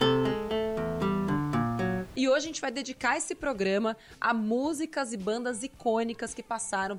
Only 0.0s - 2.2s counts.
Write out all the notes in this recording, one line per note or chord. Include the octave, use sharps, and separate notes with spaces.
C3 A4
G#3
A3
E2
G3
D3
A#2
F#3